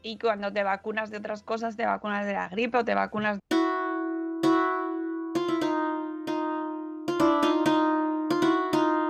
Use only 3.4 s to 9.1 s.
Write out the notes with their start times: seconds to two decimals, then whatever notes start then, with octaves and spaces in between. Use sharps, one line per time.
3.51 E4 F#4
4.43 E4 F#4
5.35 F4
5.48 E4
5.61 D#4 F4
6.27 D#4 F4
7.08 F4
7.20 D4 E4
7.43 D#4 F4
7.66 D#4 F4
8.30 F4
8.42 E4 F#4
8.73 D#4 F4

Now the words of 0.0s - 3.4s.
y cuando te vacunas de otras cosas, te vacunas de la gripe o te vacunas